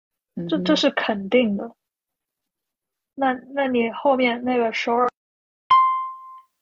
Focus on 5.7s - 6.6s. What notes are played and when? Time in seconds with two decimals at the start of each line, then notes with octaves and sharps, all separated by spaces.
5.71 C6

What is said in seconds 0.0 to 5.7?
这这是肯定的。那那你后面那个首尔